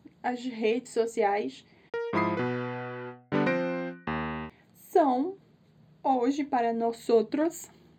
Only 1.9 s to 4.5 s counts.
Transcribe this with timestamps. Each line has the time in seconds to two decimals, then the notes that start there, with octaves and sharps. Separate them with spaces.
1.94 A#4
2.13 G#2 F3 E4 B5 D#6 C7
2.37 B2 B4
3.32 D3 G3 B3 D4
3.46 F3 C4 C5 F#6 A#6 D7
4.07 D#2